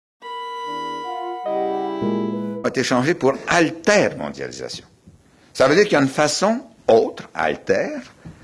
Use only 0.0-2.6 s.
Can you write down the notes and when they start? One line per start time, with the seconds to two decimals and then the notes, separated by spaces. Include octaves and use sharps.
0.22 A#4 B5
0.65 E2 D4
1.05 F4 F#5
1.46 C#3 G3 E4 G4 D#5
2.01 A#2 G#3 A#4
2.31 B4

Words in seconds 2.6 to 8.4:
a été changé pour alter-mondialisation. Ça veut dire qu'il y a une façon autre, alter,